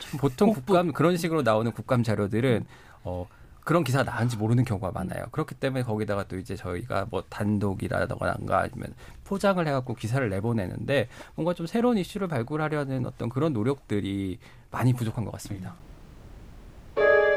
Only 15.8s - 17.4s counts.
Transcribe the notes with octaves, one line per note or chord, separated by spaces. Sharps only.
G#4 A4 D5 D#5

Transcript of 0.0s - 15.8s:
보통 국감 그런 식으로 나오는 국감 자료들은 어 그런 기사가 나은지 모르는 경우가 많아요. 그렇기 때문에 거기다가 또 이제 저희가 뭐 단독이라던가 아니면 포장을 해갖고 기사를 내보내는데 뭔가 좀 새로운 이슈를 발굴하려는 어떤 그런 노력들이 많이 부족한 것 같습니다.